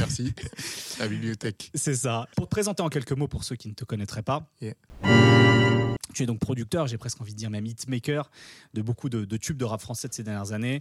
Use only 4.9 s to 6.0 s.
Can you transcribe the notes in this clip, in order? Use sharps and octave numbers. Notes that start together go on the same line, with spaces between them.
G2 A#2 C#3 G4 B5 F6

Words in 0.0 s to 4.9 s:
Merci. La bibliothèque. C'est ça. Pour te présenter en quelques mots pour ceux qui ne te connaîtraient pas, Yeah.